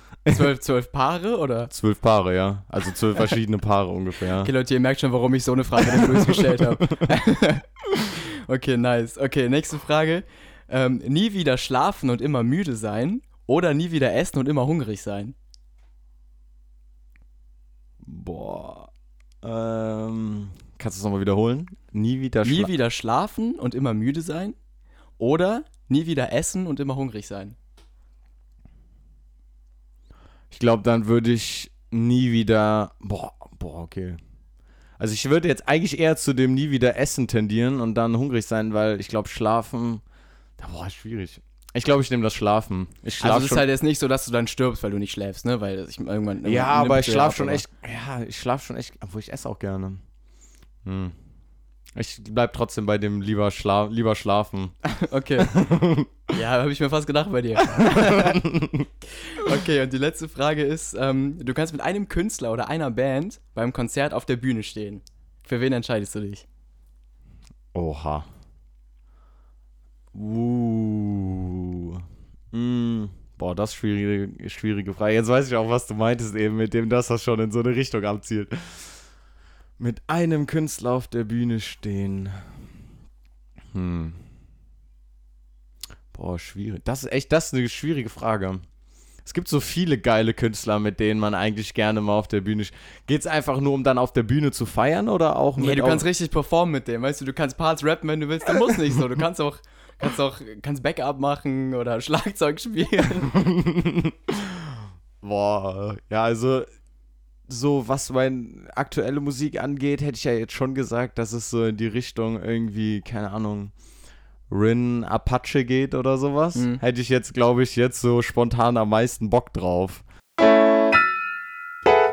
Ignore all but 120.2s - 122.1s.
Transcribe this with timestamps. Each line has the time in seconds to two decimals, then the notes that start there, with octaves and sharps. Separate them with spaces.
120.38 A3 C#4 E4
120.92 E6 F6 A6 B6 D#7
121.86 G#4 A4 B4 E5 F#5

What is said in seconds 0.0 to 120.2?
zwölf, zwölf Paare oder? Zwölf Paare, ja. Also zwölf verschiedene Paare ungefähr. Okay, Leute, ihr merkt schon, warum ich so eine Frage dem Luis gestellt habe. okay, nice. Okay, nächste Frage. Ähm, nie wieder schlafen und immer müde sein oder nie wieder essen und immer hungrig sein? Boah. Ähm, kannst du es nochmal wiederholen? Nie wieder schlafen. Nie wieder schlafen und immer müde sein. Oder nie wieder essen und immer hungrig sein. Ich glaube, dann würde ich nie wieder. Boah, boah, okay. Also ich würde jetzt eigentlich eher zu dem nie wieder essen tendieren und dann hungrig sein, weil ich glaube, schlafen. Boah, schwierig. Ich glaube, ich nehme das Schlafen. Ich schlaf also es ist halt jetzt nicht so, dass du dann stirbst, weil du nicht schläfst, ne? Weil ich irgendwann. irgendwann ja, aber ich schlafe schon echt. Ja, ich schlafe schon echt. Obwohl ich esse auch gerne. Hm. Ich bleib trotzdem bei dem lieber, Schla lieber schlafen. okay. ja, habe ich mir fast gedacht bei dir. okay, und die letzte Frage ist: ähm, Du kannst mit einem Künstler oder einer Band beim Konzert auf der Bühne stehen. Für wen entscheidest du dich? Oha. Uh. Mm. Boah, das ist schwierige, schwierige Frage. Jetzt weiß ich auch, was du meintest eben, mit dem, dass das schon in so eine Richtung abzielt. Mit einem Künstler auf der Bühne stehen. Hm. Boah, schwierig. Das ist echt, das ist eine schwierige Frage. Es gibt so viele geile Künstler, mit denen man eigentlich gerne mal auf der Bühne. Geht es einfach nur, um dann auf der Bühne zu feiern oder auch mit. Nee, du kannst richtig performen mit dem. Weißt du, du kannst Parts rappen, wenn du willst. Dann muss nicht so. Du kannst auch, kannst auch kannst Backup machen oder Schlagzeug spielen. Boah, ja, also so was meine aktuelle Musik angeht, hätte ich ja jetzt schon gesagt, dass es so in die Richtung irgendwie, keine Ahnung, Rin Apache geht oder sowas, mhm. hätte ich jetzt, glaube ich, jetzt so spontan am meisten Bock drauf.